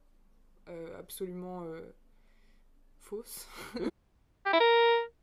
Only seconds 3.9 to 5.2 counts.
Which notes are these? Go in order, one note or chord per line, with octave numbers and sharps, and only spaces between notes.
G4
E4
A#4